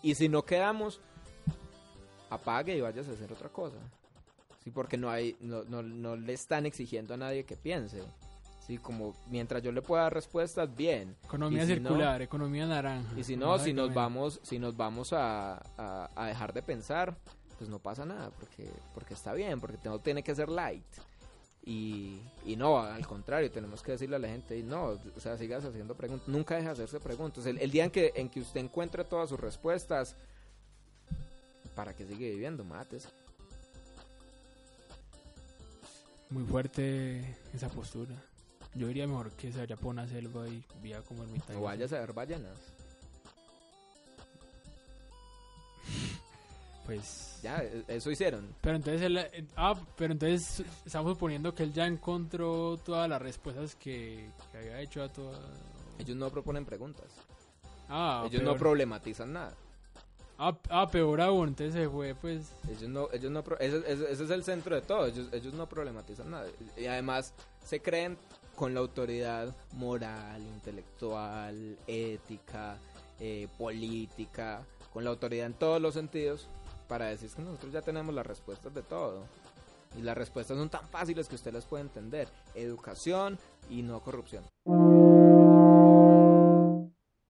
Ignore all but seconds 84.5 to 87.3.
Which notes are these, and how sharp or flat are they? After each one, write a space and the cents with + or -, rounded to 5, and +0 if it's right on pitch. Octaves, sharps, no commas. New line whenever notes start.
F3 -20 D#4 +0